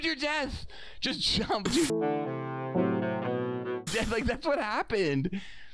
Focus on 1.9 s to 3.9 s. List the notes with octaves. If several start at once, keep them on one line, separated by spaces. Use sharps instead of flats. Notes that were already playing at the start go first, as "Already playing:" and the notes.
Already playing: E3 A3 E4 A4
D3
C3
A2 C3 F#3 C4
C3
C3
B2
B2